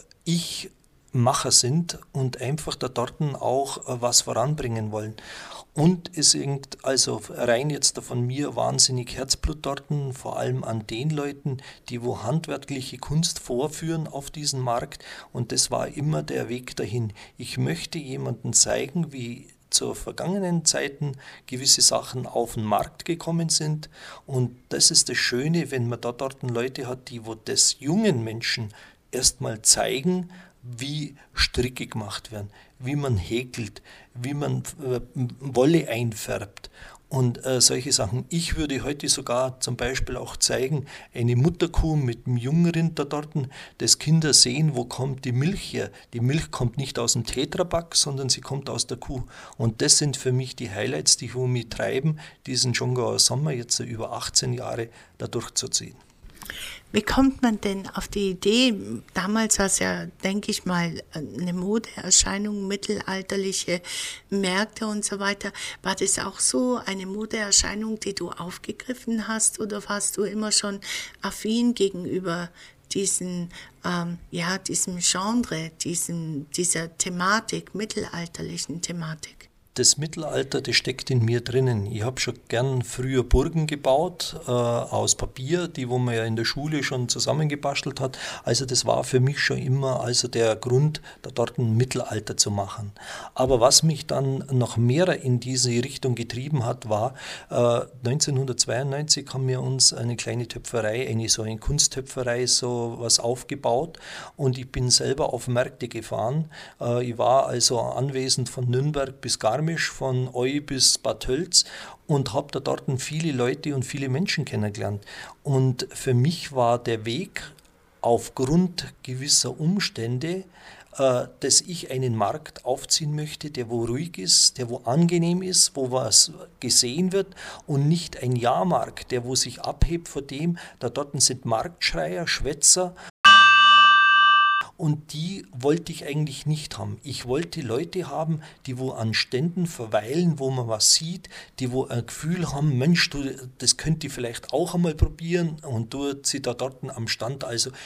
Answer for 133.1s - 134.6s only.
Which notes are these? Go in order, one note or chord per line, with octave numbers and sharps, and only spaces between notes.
D6 G6 F#7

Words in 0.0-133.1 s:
ich Macher sind und einfach da dort auch was voranbringen wollen. Und es singt also rein jetzt von mir wahnsinnig Herzblut dort, vor allem an den Leuten, die wo handwerkliche Kunst vorführen auf diesen Markt. Und das war immer der Weg dahin. Ich möchte jemanden zeigen, wie zu vergangenen Zeiten gewisse Sachen auf den Markt gekommen sind. Und das ist das Schöne, wenn man da dort Leute hat, die wo das jungen Menschen erstmal zeigen, wie Stricke gemacht werden, wie man häkelt, wie man äh, Wolle einfärbt und äh, solche Sachen. Ich würde heute sogar zum Beispiel auch zeigen, eine Mutterkuh mit einem Jungrind da dort, dass Kinder sehen, wo kommt die Milch her. Die Milch kommt nicht aus dem Tetrapack, sondern sie kommt aus der Kuh. Und das sind für mich die Highlights, die mich treiben, diesen Schongauer Sommer jetzt über 18 Jahre da durchzuziehen. Wie kommt man denn auf die Idee? Damals war es ja, denke ich mal, eine Modeerscheinung, mittelalterliche Märkte und so weiter. War das auch so eine Modeerscheinung, die du aufgegriffen hast oder warst du immer schon affin gegenüber diesen, ähm, ja, diesem Genre, diesen, dieser Thematik, mittelalterlichen Thematik? Das Mittelalter, das steckt in mir drinnen. Ich habe schon gern früher Burgen gebaut äh, aus Papier, die wo man ja in der Schule schon zusammengebastelt hat. Also das war für mich schon immer also der Grund, da dort ein Mittelalter zu machen. Aber was mich dann noch mehr in diese Richtung getrieben hat, war äh, 1992 haben wir uns eine kleine Töpferei, eine so eine Kunsttöpferei so was aufgebaut und ich bin selber auf Märkte gefahren. Äh, ich war also anwesend von Nürnberg bis Garmisch Garmisch von Eu bis Bad Tölz und habe da dort viele Leute und viele Menschen kennengelernt. Und für mich war der Weg aufgrund gewisser Umstände dass ich einen Markt aufziehen möchte, der wo ruhig ist, der wo angenehm ist, wo was gesehen wird und nicht ein Jahrmarkt, der wo sich abhebt von dem, da dort sind Marktschreier, Schwätzer